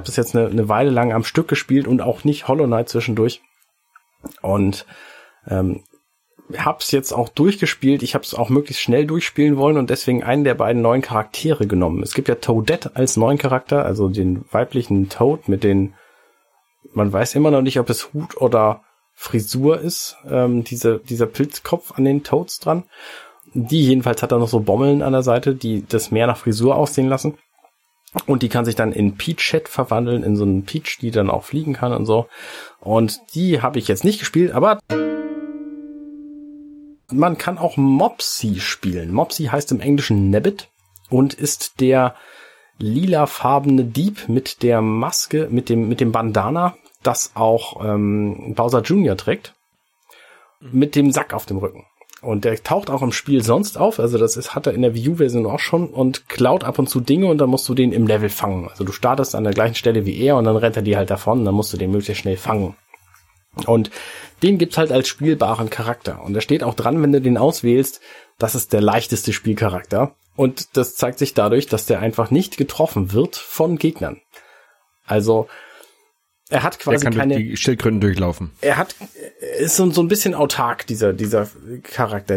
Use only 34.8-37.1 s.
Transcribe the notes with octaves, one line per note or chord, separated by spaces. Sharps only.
D4 D#4 A#4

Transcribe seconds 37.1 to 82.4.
man kann auch Mopsy spielen. Mopsy heißt im Englischen Nabbit und ist der lilafarbene Dieb mit der Maske, mit dem, mit dem Bandana, das auch ähm, Bowser Jr. trägt. Mit dem Sack auf dem Rücken. Und der taucht auch im Spiel sonst auf, also das ist, hat er in der Wii U-Version auch schon und klaut ab und zu Dinge und dann musst du den im Level fangen. Also du startest an der gleichen Stelle wie er und dann rennt er die halt davon dann musst du den möglichst schnell fangen. Und den gibt's halt als spielbaren Charakter. Und da steht auch dran, wenn du den auswählst, das ist der leichteste Spielcharakter. Und das zeigt sich dadurch, dass der einfach nicht getroffen wird von Gegnern. Also er hat quasi Der kann keine. durch die Schildkröten durchlaufen. Er hat ist so, so ein bisschen autark dieser dieser Charakter.